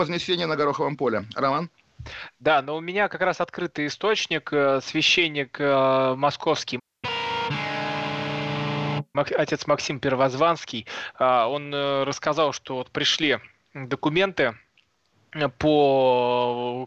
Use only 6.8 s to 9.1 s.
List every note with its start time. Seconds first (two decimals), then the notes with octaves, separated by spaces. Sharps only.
7.05 B3 A#4
7.51 D3 G#3